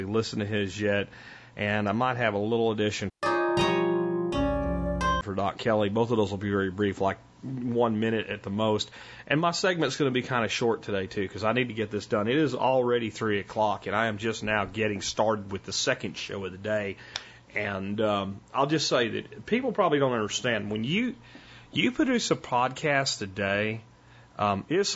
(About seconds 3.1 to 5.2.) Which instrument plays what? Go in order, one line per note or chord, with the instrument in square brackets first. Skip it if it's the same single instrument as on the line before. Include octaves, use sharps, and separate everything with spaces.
[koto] D#4 G#4 [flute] F4 [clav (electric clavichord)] C#5 D5
[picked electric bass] B2 E3 F3 [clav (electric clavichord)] G3 [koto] C#5 D#5 A#5
[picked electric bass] A1 D2 [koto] C#4 [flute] D5
[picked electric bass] F1 B1 F3
[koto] C5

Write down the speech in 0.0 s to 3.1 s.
listened to his yet. And I might have a little addition